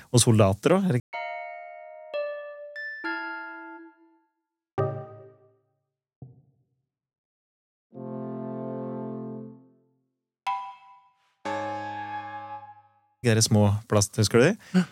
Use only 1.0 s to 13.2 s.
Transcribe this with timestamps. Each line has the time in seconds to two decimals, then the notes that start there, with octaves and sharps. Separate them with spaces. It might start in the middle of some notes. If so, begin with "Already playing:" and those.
1.13 D#5 F5 A#5 C#7
2.14 D5
2.76 A6
3.04 E4 A5 F6 G#6 C7
4.78 A2 C#3 G4 D#5
7.94 C3 F3 A3
10.47 G5 B5
11.45 G#2 C#5 G#5 A5